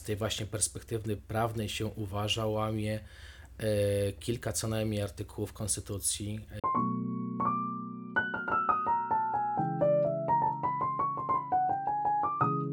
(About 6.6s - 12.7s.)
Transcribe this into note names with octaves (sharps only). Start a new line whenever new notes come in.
C6
B2 F#3 A3 C#6
C#6
D6
F#6
F6
F6
E6
D#6
A#5
A5
G#5
C#3 E3 G#3 G5
D5
E5
A#5
A5
A#5
B5
C6
C#6
C6
C6
B5
F#5
G5
G#5
G#5
D6
C#3 E3 G#3 D#6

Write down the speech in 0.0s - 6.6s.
tej właśnie perspektywy prawnej się uważa, łamie e, kilka co najmniej artykułów Konstytucji